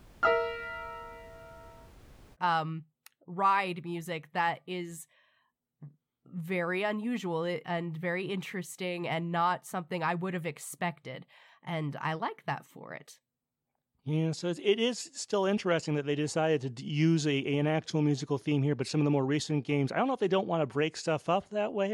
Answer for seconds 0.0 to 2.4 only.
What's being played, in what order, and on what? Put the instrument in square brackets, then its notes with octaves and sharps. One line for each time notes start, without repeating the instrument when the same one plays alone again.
[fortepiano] A#4 E5 F6